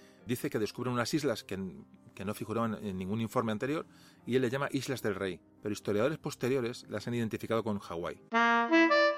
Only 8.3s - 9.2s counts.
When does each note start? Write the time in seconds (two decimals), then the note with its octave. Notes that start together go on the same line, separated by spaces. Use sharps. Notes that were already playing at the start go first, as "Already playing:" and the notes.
8.34 A#3
8.71 E4
8.90 D5